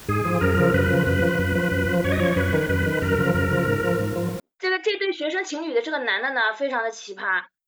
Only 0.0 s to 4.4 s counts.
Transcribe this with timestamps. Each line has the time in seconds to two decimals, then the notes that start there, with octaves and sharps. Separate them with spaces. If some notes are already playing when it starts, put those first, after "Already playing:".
0.09 G#2 G#4
0.25 F3
0.41 F#2 A#4
0.57 C#3 F3
0.74 F#2 B4
0.90 C#3 F3
1.06 F#2 B4
1.22 F3
1.39 F#2
1.55 F3
1.71 F#2
1.88 F3
2.04 F#2 C#5
2.12 D#5
2.19 F3 C#5
2.36 F#2 B4
2.53 D#3
2.69 F#2 B4
2.86 D#3
3.02 F#2 A#4
3.18 C#3 F3
3.34 F#2 A#4
3.51 C#3 F3
3.67 G#2
3.84 F3
3.99 G#2
4.16 F3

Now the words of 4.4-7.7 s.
这个这对学生情侣的这个男的呢，非常的奇葩，